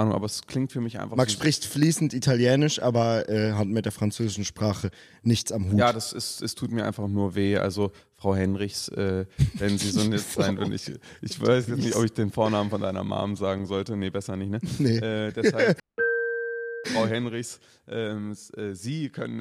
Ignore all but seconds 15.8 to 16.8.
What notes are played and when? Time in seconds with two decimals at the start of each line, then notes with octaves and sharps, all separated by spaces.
15.98 A#4 G6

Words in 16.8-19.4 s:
Frau Henrichs, ähm, äh, Sie können